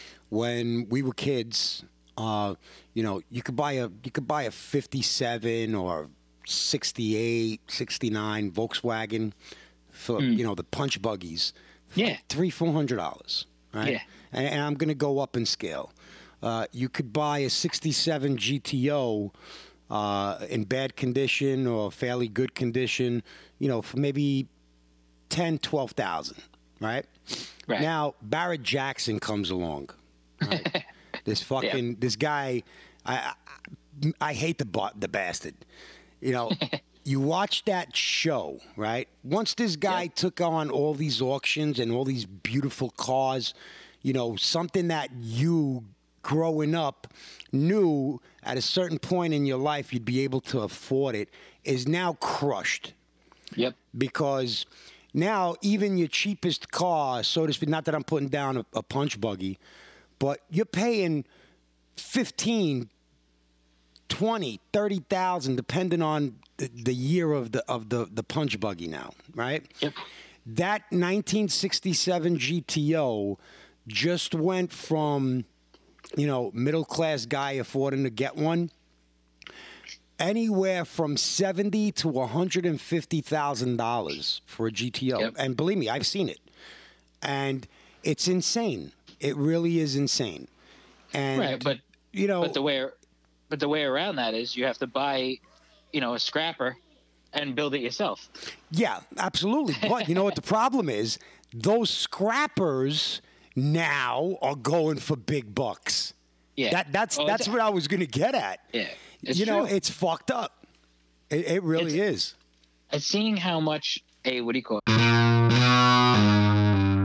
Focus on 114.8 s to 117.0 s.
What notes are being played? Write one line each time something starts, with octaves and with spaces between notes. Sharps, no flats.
A2
A#2
A#2
B2
G#2
G2